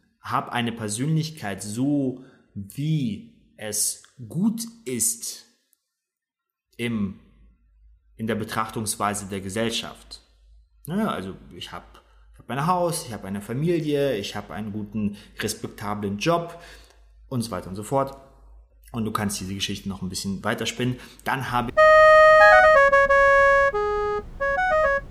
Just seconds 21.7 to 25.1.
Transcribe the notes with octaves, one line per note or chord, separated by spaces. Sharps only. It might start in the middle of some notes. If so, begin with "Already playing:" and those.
D#5
G#5
F#5
D#5
C#5
C#5
C#5
G#4
C#5
F#5
D#5
C#5